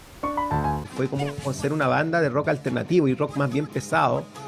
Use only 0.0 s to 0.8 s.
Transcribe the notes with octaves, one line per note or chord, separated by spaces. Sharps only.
D4 C#6
B5
D2 A5
G#5